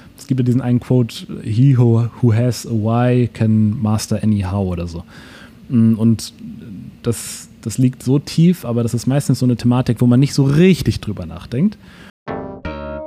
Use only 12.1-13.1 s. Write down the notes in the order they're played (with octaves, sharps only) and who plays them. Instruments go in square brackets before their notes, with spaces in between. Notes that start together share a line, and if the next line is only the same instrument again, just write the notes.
[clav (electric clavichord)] G#1 F2 A3 [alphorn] G3
[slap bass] D2 [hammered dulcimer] D#4 [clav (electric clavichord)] A#4 [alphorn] C#5